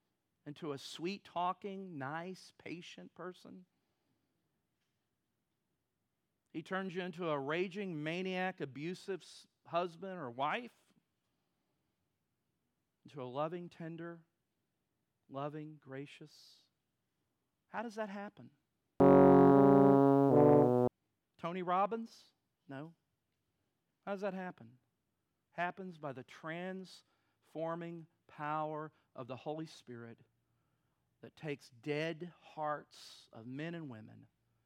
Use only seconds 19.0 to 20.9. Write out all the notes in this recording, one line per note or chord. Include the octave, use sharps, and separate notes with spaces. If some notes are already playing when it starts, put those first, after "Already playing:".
Already playing: C#3 F#3
G3
B2 D3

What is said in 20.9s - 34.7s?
Tony Robbins? No. How does that happen? Happens by the transforming power of the Holy Spirit that takes dead hearts of men and women